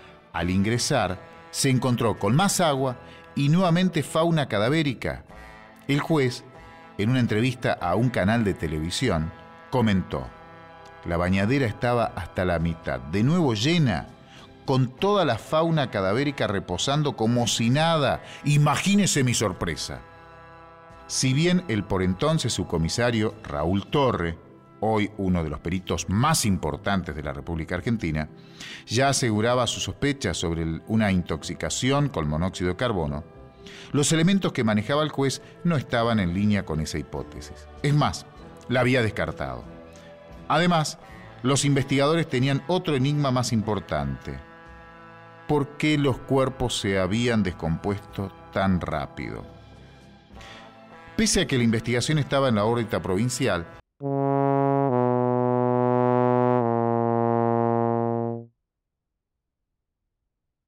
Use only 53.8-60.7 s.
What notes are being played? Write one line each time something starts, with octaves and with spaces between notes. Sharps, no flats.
C#3
B2
A#2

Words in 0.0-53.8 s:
al ingresar se encontró con más agua y nuevamente fauna cadavérica. El juez, en una entrevista a un canal de televisión, comentó, la bañadera estaba hasta la mitad, de nuevo llena, con toda la fauna cadavérica reposando como si nada. Imagínese mi sorpresa. Si bien el por entonces su comisario, Raúl Torre, hoy uno de los peritos más importantes de la República Argentina, ya aseguraba sus sospechas sobre una intoxicación con monóxido de carbono, los elementos que manejaba el juez no estaban en línea con esa hipótesis. Es más, la había descartado. Además, los investigadores tenían otro enigma más importante. ¿Por qué los cuerpos se habían descompuesto tan rápido? Pese a que la investigación estaba en la órbita provincial,